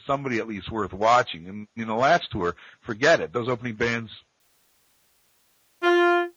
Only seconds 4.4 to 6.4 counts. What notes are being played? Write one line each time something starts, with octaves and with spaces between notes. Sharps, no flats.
F4